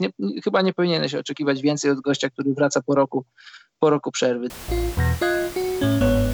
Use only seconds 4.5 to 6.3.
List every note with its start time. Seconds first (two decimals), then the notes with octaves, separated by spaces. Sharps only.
4.68 A1 F4
4.97 E2 B2 A#6
5.21 F4 D#5 F#6 G#6
5.56 F#4
5.81 A2 C#4
6.01 G1 G#2 B3 C#5